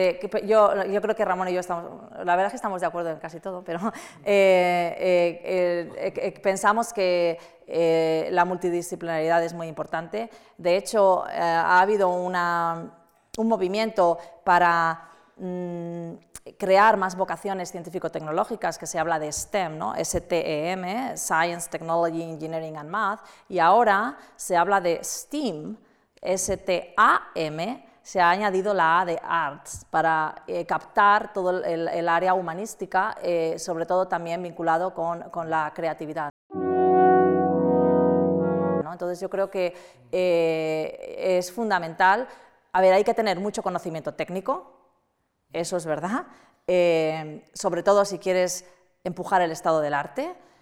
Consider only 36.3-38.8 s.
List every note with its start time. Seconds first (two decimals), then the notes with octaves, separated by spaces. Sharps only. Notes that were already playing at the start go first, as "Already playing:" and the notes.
36.53 F#2 E3 D#4 F#4
37.46 B3 D#4
38.38 A#3 C#4